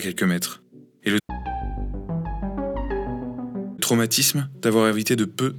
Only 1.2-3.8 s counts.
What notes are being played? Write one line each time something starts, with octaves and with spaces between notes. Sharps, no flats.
B1 G#5
B1 G5
G1
G1
G2
E3
G1 G#5
G3
C#4
G1 A#5
G3 G#5
B2
B2
B3
G3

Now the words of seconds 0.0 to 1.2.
quelques mètres, et le